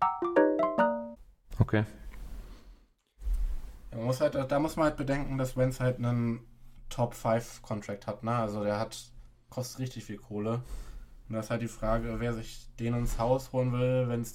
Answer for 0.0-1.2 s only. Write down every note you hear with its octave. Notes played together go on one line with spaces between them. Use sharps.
F#5 G5 A#5 D6 E6
F4 D6
D#4 G4 B4 C#5 D#5 A#5
E5 C6
A#3 D5 A#5 D#6 F#6